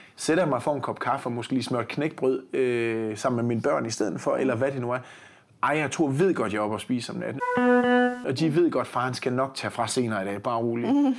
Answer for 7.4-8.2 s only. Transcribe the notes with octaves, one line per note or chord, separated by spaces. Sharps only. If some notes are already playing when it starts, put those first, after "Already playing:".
Already playing: B4
B3
B3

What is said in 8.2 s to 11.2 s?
Og de ved godt, faren skal nok tage fra senere i dag, bare roligt.